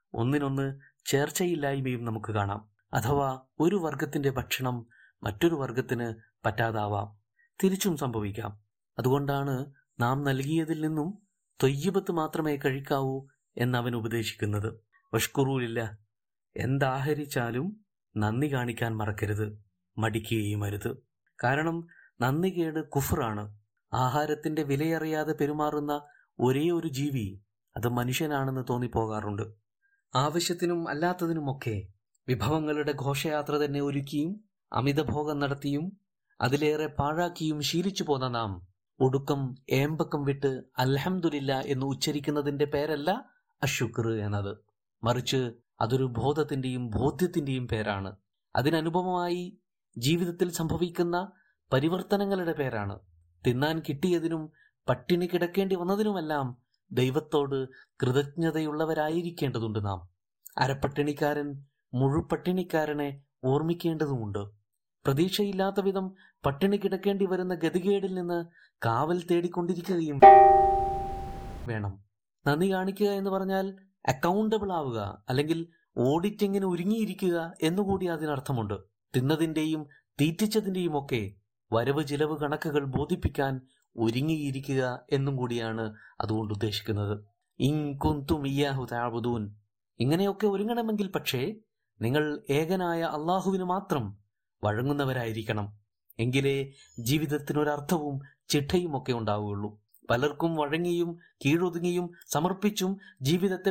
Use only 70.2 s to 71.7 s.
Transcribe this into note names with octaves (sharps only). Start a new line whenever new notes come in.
F#4 G4 D#5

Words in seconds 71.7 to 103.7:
വേണം. നന്ദി കാണിക്കുക എന്ന് പറഞ്ഞാൽ അക്കൗണ്ടബിൾ ആവുക അല്ലെങ്കിൽ ഓഡിറ്റിങ്ങിന് ഒരുങ്ങിയിരിക്കുക എന്നുകൂടി അതിനർത്ഥമുണ്ട്. തിന്നതിന്റെയും തീറ്റിച്ചതിന്റെയും ഒക്കെ വരവ് ചിലവ് കണക്കുകൾ ബോധിപ്പിക്കാൻ ഒരുങ്ങിയിരിക്കുക എന്നും കൂടിയാണ് അതുകൊണ്ട് ഉദ്ദേശിക്കുന്നത്. ഇൻകുന്തും ഇയാഹു താബുദൂൻ ഇങ്ങനെയൊക്കെ ഒരുങ്ങണമെങ്കിൽ പക്ഷേ നിങ്ങൾ ഏകനായ അള്ളാഹുവിന് മാത്രം വഴങ്ങുന്നവരായിരിക്കണം. എങ്കിലേ ജീവിതത്തിനൊരർത്ഥവും ചിട്ടയും ഒക്കെ ഉണ്ടാവുകയുള്ളൂ. പലർക്കും വഴങ്ങിയും കീഴൊതുങ്ങിയും സമർപ്പിച്ചും ജീവിതത്തെ